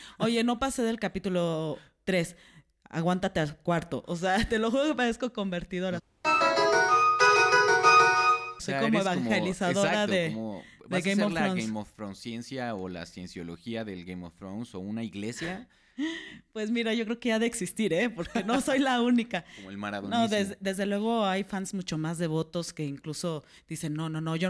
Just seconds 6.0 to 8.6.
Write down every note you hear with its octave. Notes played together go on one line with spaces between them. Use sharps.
D#4 E6
C#4 E4
E4 G#4
F#4 A#4
D#6
G#4 B4 D#6
F#4 A#4
G#4 B4
F#4 A#4
F#4 A#4 D#6
F#4 A#4
D#6